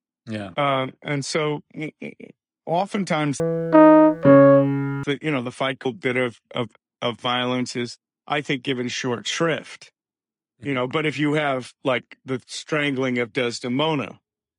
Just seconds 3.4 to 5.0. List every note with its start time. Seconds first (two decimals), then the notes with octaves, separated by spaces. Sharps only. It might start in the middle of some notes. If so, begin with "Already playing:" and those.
Already playing: E3
3.73 D#4
4.25 C#3 C#5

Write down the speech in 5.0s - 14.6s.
the, you know, the fight bit of, of, of violence is, I think, given short shrift, you know, but if you have like the strangling of Desdemona,